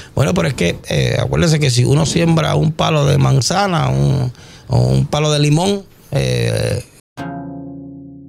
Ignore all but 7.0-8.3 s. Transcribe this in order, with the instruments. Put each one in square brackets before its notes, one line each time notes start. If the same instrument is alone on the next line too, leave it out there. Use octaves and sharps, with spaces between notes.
[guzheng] E2 C#3 F3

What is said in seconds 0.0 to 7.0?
Bueno, pero es que eh, acuérdense que si uno siembra un palo de manzana un, o un palo de limón, eh,